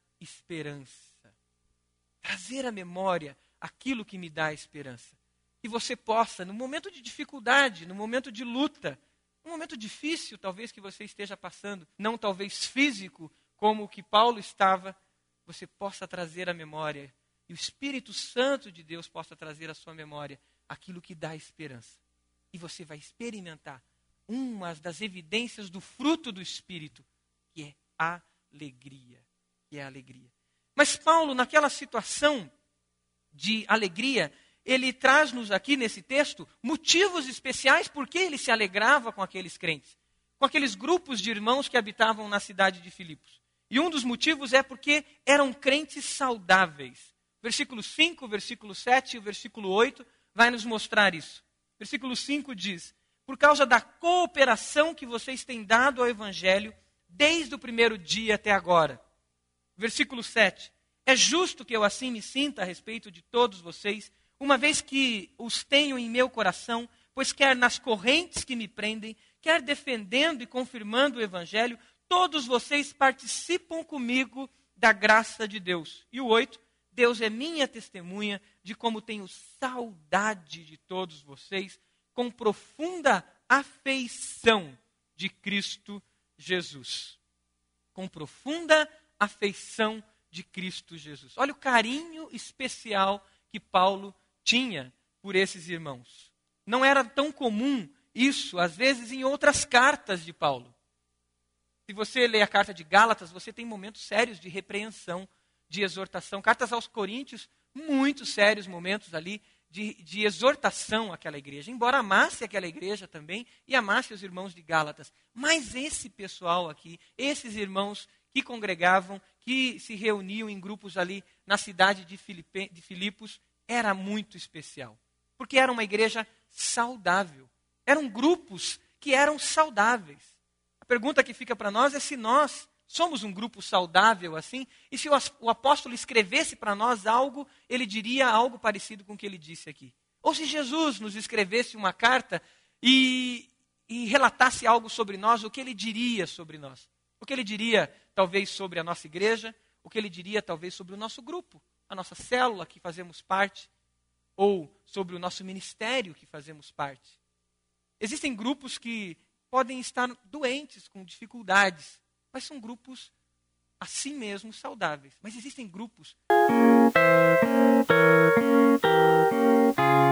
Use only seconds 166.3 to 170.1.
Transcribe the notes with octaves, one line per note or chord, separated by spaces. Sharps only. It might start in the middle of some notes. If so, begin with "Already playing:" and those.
Already playing: F4 G#4
A#3 C#4
E3 C5 E5
A#3 C#4
E3 A#4 C#5
A#3 C#4
E3 G4 A#4
A#3 C#4
C#3 F4 G#4